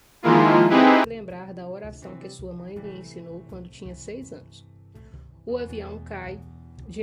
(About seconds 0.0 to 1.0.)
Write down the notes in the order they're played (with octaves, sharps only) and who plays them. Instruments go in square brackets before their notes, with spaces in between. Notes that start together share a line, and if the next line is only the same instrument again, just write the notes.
[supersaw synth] D#3 F3 G#3 A#3 E4 F4
C4 D#4 E4 G4 G#4 B4